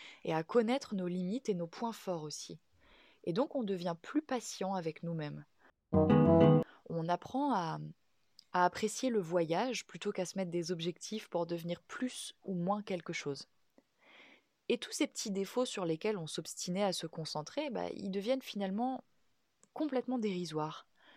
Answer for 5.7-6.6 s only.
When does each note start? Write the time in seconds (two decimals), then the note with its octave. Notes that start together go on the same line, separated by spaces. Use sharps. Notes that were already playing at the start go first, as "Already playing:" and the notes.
5.94 F#2 D#3
6.10 D#3 G#3 B3
6.25 F#2 E3
6.41 D#3 G#3 B3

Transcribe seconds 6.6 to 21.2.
On apprend à, apprécier le voyage plutôt qu'à se mettre des objectifs pour devenir plus ou moins quelque chose. Et tous ces petits défauts sur lesquels on s'obstinait à se concentrer, bah, ils deviennent finalement complètement dérisoires.